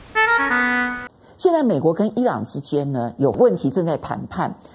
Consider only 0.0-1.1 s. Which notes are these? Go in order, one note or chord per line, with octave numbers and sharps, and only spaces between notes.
A4
A#4
C#4
B3